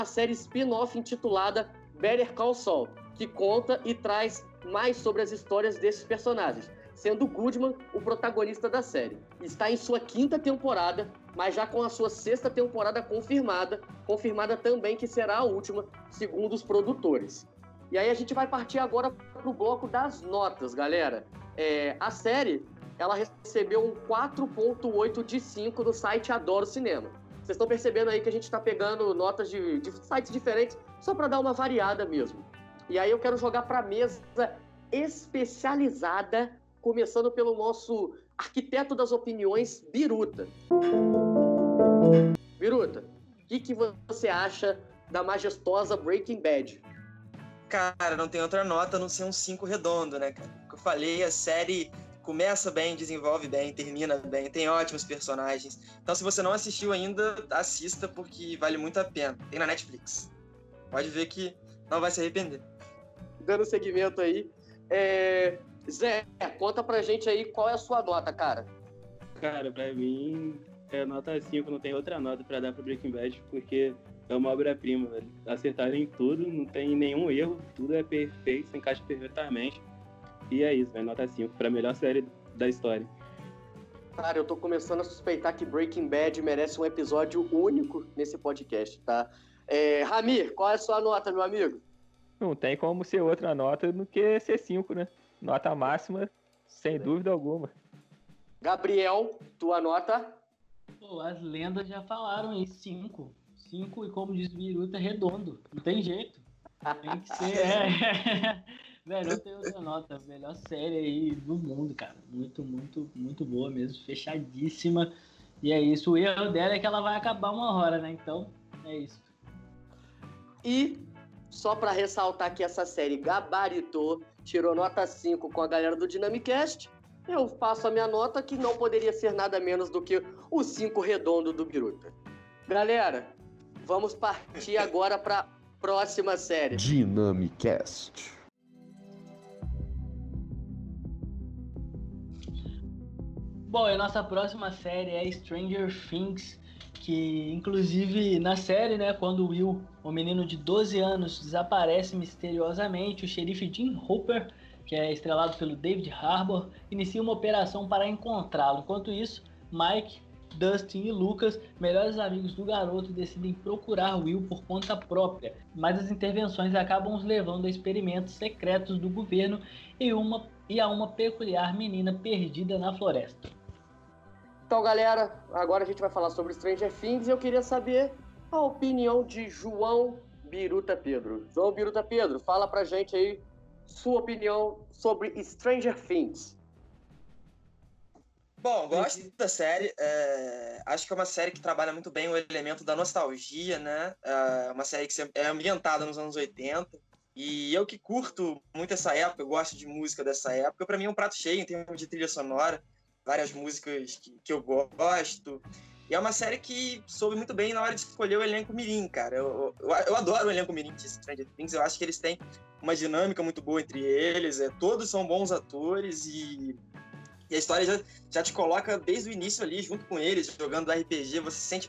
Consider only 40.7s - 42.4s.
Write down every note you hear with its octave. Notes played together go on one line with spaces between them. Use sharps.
F4
A3
A3
D4
D4
A3
E3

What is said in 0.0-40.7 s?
série spin-off intitulada Better Call Saul, que conta e traz mais sobre as histórias desses personagens, sendo Goodman o protagonista da série. Está em sua quinta temporada, mas já com a sua sexta temporada confirmada, confirmada também que será a última, segundo os produtores. E aí a gente vai partir agora para o bloco das notas, galera. É, a série ela recebeu um 4.8 de 5 no site Adoro Cinema. Vocês estão percebendo aí que a gente está pegando notas de, de sites diferentes só para dar uma variada mesmo. E aí eu quero jogar para mesa especializada, começando pelo nosso arquiteto das opiniões, Biruta.